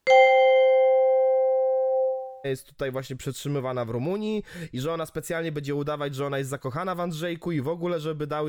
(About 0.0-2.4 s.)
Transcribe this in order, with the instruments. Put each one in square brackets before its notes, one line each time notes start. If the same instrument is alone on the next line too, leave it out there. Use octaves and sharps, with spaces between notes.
[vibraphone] C5 G5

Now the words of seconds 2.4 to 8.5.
jest tutaj właśnie przetrzymywana w Rumunii i że ona specjalnie będzie udawać, że ona jest zakochana w Andrzejku i w ogóle, żeby dał